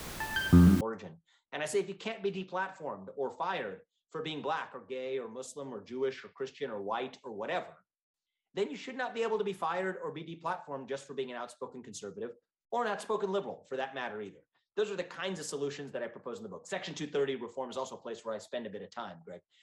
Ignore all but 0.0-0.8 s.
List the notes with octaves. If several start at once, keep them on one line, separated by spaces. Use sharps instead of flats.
A5
G6
F2
G2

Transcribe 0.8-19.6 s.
origin. And I say if you can't be deplatformed or fired for being black or gay or Muslim or Jewish or Christian or white or whatever, then you should not be able to be fired or be deplatformed just for being an outspoken conservative or an outspoken liberal for that matter either. Those are the kinds of solutions that I propose in the book. Section 230 reform is also a place where I spend a bit of time, Greg,